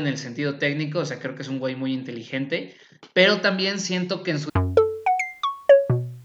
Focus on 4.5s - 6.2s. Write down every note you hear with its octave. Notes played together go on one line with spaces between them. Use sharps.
F#2
A4
F#5
C7
C#6
C#5
B2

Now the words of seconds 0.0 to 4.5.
en el sentido técnico, o sea, creo que es un güey muy inteligente, pero también siento que en su